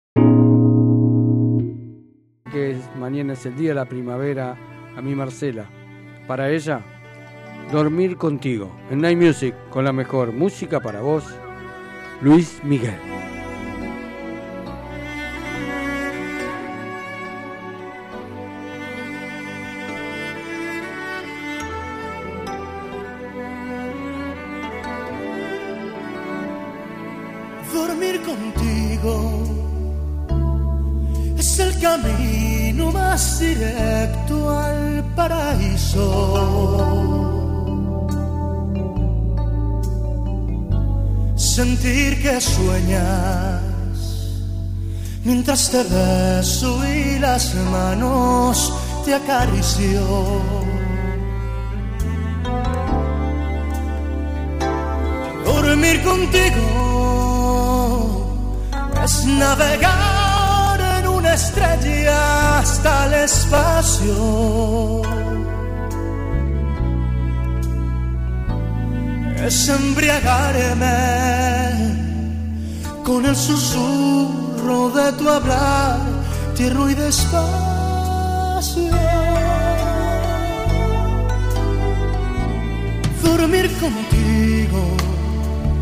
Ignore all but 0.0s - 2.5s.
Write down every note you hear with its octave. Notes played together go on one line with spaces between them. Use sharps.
A#2 B3 C#4 D#4 F4 G#4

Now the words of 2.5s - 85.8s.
que mañana es el día de la primavera, a mi Marcela. Para ella, dormir contigo. En Night Music, con la mejor música para vos, Luis Miguel. Sentir que sueñas mientras te beso y las manos te acaricio. Dormir contigo es navegar en una estrella hasta el espacio. Es embriagarme con el susurro de tu hablar, tierno y despacio. Dormir contigo